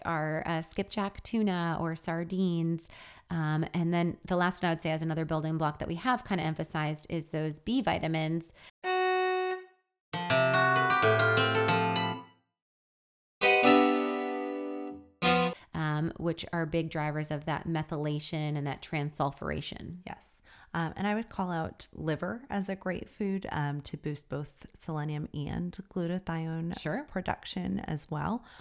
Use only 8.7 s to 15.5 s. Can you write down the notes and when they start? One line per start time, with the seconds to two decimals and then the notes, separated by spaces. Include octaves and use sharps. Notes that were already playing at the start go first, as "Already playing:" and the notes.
8.84 F#4
10.13 F3
10.30 C3
10.54 F#4
10.76 B4
10.90 G4
11.02 A2
11.19 F4
11.37 C4
11.55 A4
11.68 F3
11.96 B5
13.41 G4 B4 C5 D#5 F#5
13.63 B3 D4 G4 E5 A5 A#5
15.22 F3 B3 F4 C5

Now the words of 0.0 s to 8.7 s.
our uh, skipjack tuna or sardines sardines. Um, and then the last one I would say as another building block that we have kind of emphasized is those B vitamins,